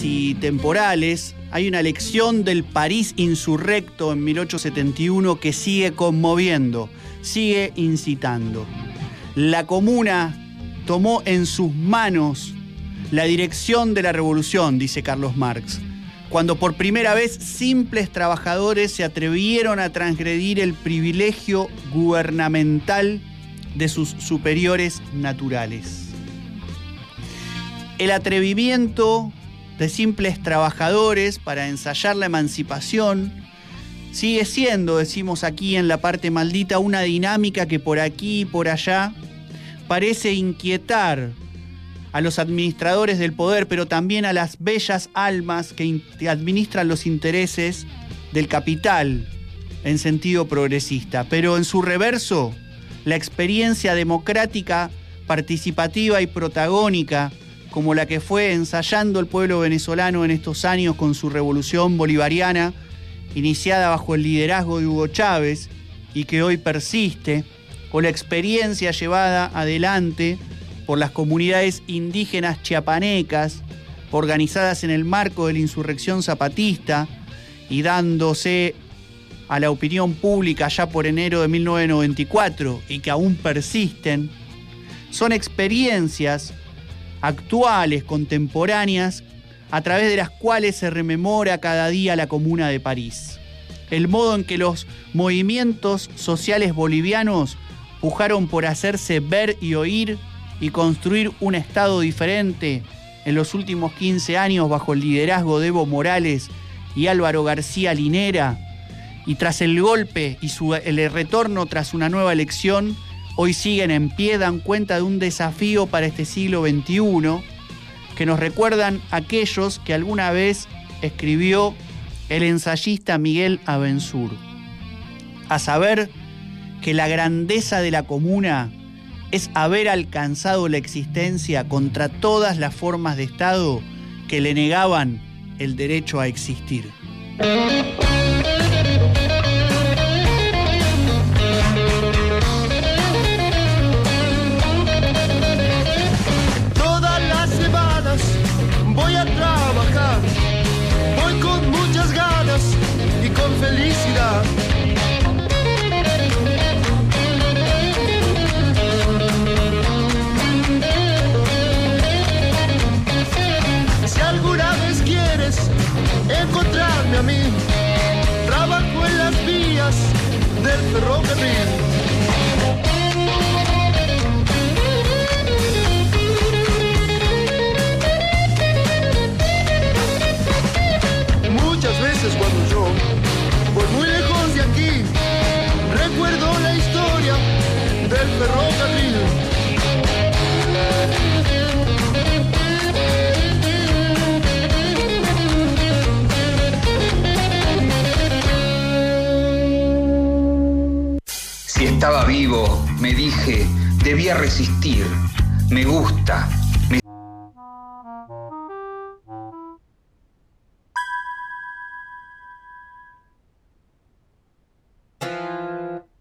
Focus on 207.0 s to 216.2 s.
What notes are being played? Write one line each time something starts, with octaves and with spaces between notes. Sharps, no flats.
G#2
B3
A#3
A#2
D#4
G4
A2
E4
B5 G6 G#6
E3 F3 F4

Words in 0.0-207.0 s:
y temporales, hay una lección del París insurrecto en 1871 que sigue conmoviendo, sigue incitando. La comuna tomó en sus manos la dirección de la revolución, dice Carlos Marx, cuando por primera vez simples trabajadores se atrevieron a transgredir el privilegio gubernamental de sus superiores naturales. El atrevimiento de simples trabajadores para ensayar la emancipación sigue siendo, decimos aquí en la parte maldita, una dinámica que por aquí y por allá parece inquietar a los administradores del poder, pero también a las bellas almas que administran los intereses del capital en sentido progresista. Pero en su reverso, la experiencia democrática, participativa y protagónica, como la que fue ensayando el pueblo venezolano en estos años con su revolución bolivariana, iniciada bajo el liderazgo de Hugo Chávez y que hoy persiste, o la experiencia llevada adelante por las comunidades indígenas chiapanecas, organizadas en el marco de la insurrección zapatista y dándose a la opinión pública ya por enero de 1994 y que aún persisten, son experiencias actuales, contemporáneas, a través de las cuales se rememora cada día la Comuna de París. El modo en que los movimientos sociales bolivianos pujaron por hacerse ver y oír y construir un Estado diferente en los últimos 15 años bajo el liderazgo de Evo Morales y Álvaro García Linera, y tras el golpe y su, el retorno tras una nueva elección, hoy siguen en pie, dan cuenta de un desafío para este siglo XXI que nos recuerdan aquellos que alguna vez escribió el ensayista Miguel Abensur, a saber que la grandeza de la comuna es haber alcanzado la existencia contra todas las formas de Estado que le negaban el derecho a existir. Me